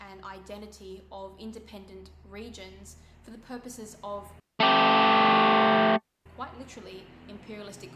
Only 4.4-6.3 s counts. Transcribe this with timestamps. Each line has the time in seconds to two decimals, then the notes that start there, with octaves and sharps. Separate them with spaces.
4.60 A3 G4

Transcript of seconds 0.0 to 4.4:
and identity of independent regions for the purposes of